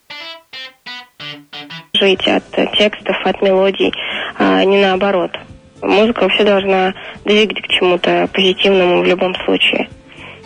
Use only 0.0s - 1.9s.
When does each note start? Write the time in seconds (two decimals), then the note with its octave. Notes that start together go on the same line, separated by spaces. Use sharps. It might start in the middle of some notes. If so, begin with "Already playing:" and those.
0.11 D4
0.20 E4
0.54 C4
0.87 B3
1.20 D3
1.54 D3
1.70 E3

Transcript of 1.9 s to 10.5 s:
жить, от текстов, от мелодий, а не наоборот. Музыка вообще должна двигать к чему-то позитивному в любом случае.